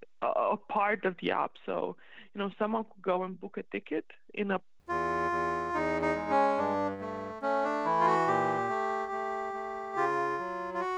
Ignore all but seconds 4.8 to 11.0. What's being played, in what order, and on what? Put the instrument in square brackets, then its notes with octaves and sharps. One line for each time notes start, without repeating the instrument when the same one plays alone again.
[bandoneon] E2 F4
E2
E2 D#4
D#4
G#3
C#4
G2 D4
A3
A3 C#4
D4
E3 E4
F4
F#4
A#2 G4
A3
A3
A3
C#3 F4
F#3
F4
F#4